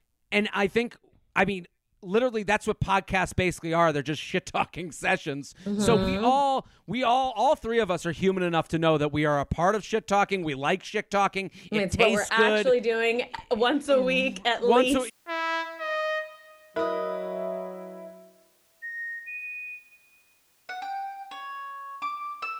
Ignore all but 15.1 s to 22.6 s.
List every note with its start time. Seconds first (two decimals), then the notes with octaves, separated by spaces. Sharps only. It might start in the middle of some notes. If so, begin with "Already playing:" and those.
15.29 E4
15.80 D#5
16.76 F#3 E4 A#4 B4 D#5
18.82 A#6
19.26 D#7
20.69 F#5
20.82 G5
21.31 C#5
22.02 D6
22.42 E6